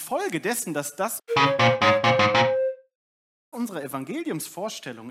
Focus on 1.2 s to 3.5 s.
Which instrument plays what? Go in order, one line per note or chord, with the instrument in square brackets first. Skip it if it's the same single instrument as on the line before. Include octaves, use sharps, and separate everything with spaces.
[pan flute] A#4
[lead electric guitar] C#3
[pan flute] C#5
[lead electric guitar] A#2 [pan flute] C5
[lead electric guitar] G#2 [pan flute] C#5
[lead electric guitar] A#2 [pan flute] C5
[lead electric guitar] G#2
A#2